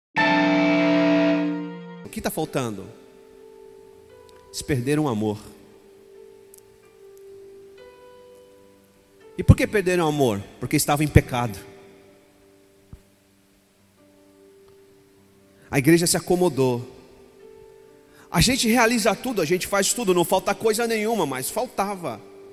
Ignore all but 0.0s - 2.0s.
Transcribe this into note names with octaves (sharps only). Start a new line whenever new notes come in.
F3 C4 D4 E4 A#4 A5